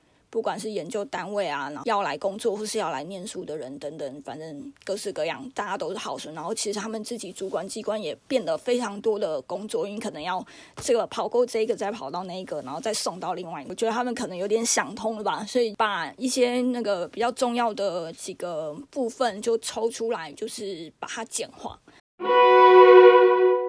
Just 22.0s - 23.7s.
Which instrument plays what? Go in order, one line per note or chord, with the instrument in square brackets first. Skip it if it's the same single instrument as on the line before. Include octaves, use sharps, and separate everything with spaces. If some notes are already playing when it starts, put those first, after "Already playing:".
[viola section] F#4 B4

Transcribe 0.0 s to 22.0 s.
不管是研究单位啊，然后要来工作或是要来念书的人等等，反正各式各样，大家都是好生。然后其实他们自己主管机关也变得非常多的工作，因为可能要这个跑过这个，再跑到那个，然后再送到另外一个。我觉得他们可能有点想通了吧，所以把一些那个比较重要的几个部分就抽出来，就是把它简化。